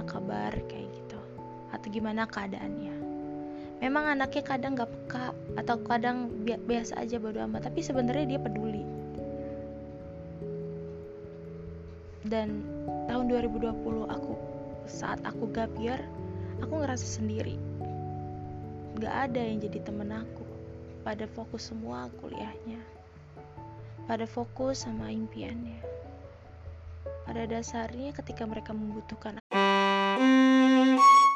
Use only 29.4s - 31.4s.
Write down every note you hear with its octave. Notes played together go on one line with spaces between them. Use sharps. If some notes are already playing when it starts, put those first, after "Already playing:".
G3
C4
C#6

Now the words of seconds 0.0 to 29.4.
kabar? kayak gitu. Atau gimana keadaannya? Memang anaknya kadang gak peka atau kadang bi biasa aja bodo amat. Tapi sebenarnya dia peduli. Dan tahun 2020 aku saat aku gap year aku ngerasa sendiri gak ada yang jadi temen aku. Pada fokus semua kuliahnya. Pada fokus sama impiannya. Pada dasarnya ketika mereka membutuhkan